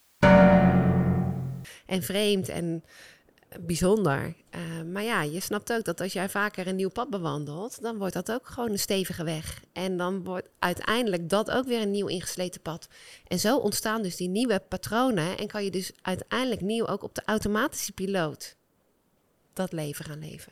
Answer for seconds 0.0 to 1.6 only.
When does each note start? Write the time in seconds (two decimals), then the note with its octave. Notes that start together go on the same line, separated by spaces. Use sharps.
0.23 F1 F#2 C3 F#3 A#3 D5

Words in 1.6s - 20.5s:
en vreemd en bijzonder. Uh, maar ja, je snapt ook dat als jij vaker een nieuw pad bewandelt, dan wordt dat ook gewoon een stevige weg. En dan wordt uiteindelijk dat ook weer een nieuw ingesleten pad. En zo ontstaan dus die nieuwe patronen en kan je dus uiteindelijk nieuw ook op de automatische piloot dat leven gaan leven.